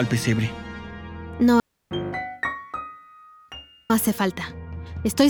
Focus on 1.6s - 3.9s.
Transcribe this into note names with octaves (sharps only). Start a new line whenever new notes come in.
G1 F3 G7
F#5 B6
C#6 A#6
D#6
F7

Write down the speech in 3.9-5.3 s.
hace falta. Estoy